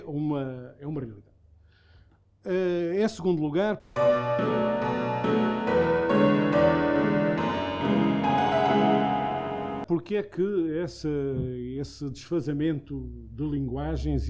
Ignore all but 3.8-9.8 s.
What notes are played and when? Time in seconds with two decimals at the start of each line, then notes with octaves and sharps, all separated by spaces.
3.96 B2 D5
4.39 F#3 A3
4.82 B2
5.24 F#3 A3
5.67 E2 B4
6.09 D3 G#3 C#5
6.53 E2 D5
6.95 D3 G#3
7.38 F#2
7.81 C#3 E3 G#3
8.24 F#2 G#5
8.38 F#5
8.52 E5
8.66 C#3 E3 G#3 F#5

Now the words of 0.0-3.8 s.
uma, é uma realidade. Uh, em segundo lugar,